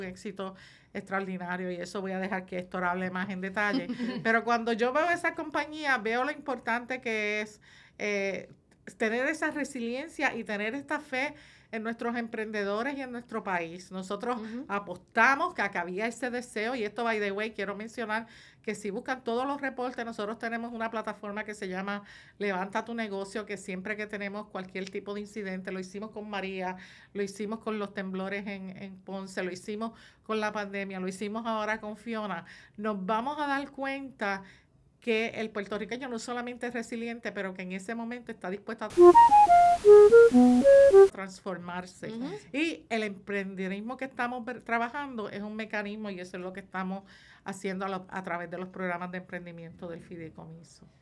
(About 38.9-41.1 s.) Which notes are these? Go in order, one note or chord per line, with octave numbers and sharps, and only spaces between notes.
F4
A#5
G#5
F5
G#4
A#4
B3
C#5
G4